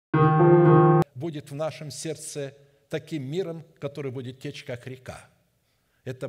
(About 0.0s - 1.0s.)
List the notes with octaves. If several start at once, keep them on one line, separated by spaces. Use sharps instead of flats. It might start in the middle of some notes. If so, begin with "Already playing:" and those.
D#3
F3
D#3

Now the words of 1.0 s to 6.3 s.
будет в нашем сердце таким миром, который будет течь, как река. Это